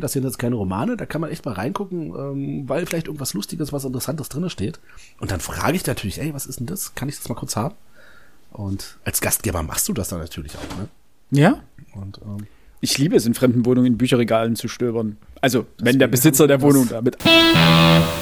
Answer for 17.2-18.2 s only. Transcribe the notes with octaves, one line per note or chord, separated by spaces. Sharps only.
E4
E2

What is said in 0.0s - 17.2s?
das sind jetzt keine Romane, da kann man echt mal reingucken, ähm, weil vielleicht irgendwas Lustiges, was Interessantes drinne steht. Und dann frage ich natürlich, ey, was ist denn das? Kann ich das mal kurz haben? Und als Gastgeber machst du das dann natürlich auch, ne? Ja. Und ähm, ich liebe es, in fremden Wohnungen in Bücherregalen zu stöbern. Also, Deswegen wenn der Besitzer der Wohnung damit